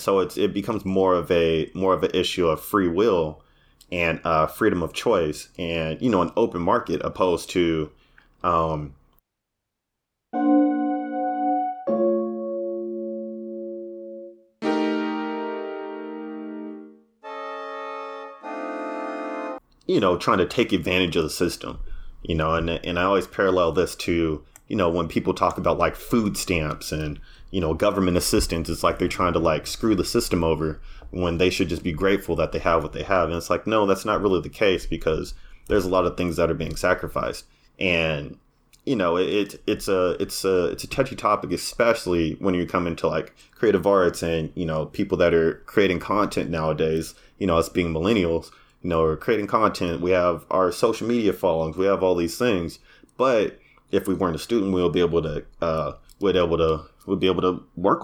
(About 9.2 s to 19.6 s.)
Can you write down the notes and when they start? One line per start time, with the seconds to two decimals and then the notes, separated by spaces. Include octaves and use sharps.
10.33 A#3 D4 C5 F#5
11.87 A3 F4 C#5
14.62 A3 D#4 G4 A#4
17.24 C#4 A4 D#5 A5
18.43 A3 C4 D4 D#4 F4 D#6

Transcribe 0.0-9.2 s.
so it's it becomes more of a more of an issue of free will and uh, freedom of choice, and you know, an open market opposed to, um,